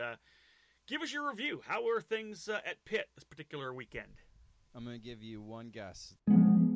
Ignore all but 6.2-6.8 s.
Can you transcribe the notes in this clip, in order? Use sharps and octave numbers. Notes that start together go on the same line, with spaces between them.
F3 G#3 B3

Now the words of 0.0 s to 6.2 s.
Uh, give us your review. How were things uh, at Pitt this particular weekend? I'm going to give you one guess.